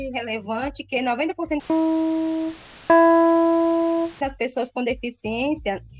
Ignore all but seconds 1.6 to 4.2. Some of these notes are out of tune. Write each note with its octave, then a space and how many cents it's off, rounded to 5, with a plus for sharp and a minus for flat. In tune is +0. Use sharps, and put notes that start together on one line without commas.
E4 -45
E4 +15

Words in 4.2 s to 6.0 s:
das pessoas com deficiência